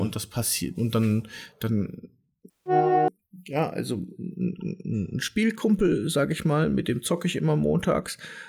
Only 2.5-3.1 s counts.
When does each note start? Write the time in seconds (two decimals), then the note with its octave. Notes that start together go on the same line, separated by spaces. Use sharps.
2.68 D#3 F#4
2.84 F#4
2.92 D#3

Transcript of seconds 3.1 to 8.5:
ja, also ein Spielkumpel, sag ich mal, mit dem zocke ich immer montags